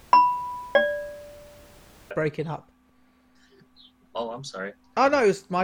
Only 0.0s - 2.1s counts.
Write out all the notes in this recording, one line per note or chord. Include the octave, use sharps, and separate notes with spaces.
B5
D5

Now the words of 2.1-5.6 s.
breaking up. Oh, I'm sorry. Oh no, it was my